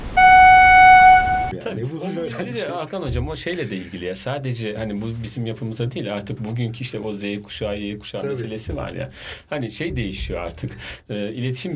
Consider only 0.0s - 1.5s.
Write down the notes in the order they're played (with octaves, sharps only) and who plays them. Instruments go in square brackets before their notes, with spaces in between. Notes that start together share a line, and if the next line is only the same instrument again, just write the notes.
[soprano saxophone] F#5